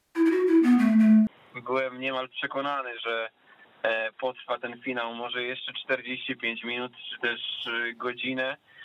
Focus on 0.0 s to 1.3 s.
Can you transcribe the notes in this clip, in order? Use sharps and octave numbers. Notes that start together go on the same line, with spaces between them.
E4
E4
F#4
E4
B3
A3
A3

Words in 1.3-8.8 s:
byłem niemal przekonany, że e, potrwa ten finał. Może jeszcze 45 minut czy też e, godzinę,